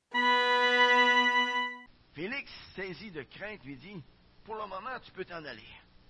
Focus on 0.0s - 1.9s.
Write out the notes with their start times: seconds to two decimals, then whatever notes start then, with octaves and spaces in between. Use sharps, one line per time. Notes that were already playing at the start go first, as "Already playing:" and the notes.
0.15 B3 B5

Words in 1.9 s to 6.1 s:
Félix, saisi de crainte, lui dit Pour le moment, tu peux t'en aller.